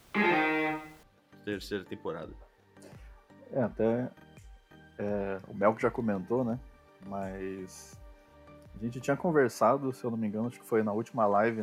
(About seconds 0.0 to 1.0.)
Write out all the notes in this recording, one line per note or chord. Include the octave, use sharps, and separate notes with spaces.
G#3
F3
D#3